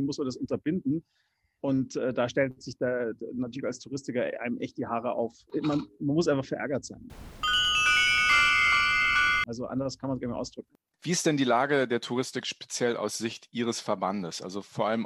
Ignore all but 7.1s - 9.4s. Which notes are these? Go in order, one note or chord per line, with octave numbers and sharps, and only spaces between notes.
D#6 F#6 G7
F#7
F#7
E7
D#6 F#6 D7
C#7
D7
C#7
D6 F6 C7
D6 F6
D6 F#6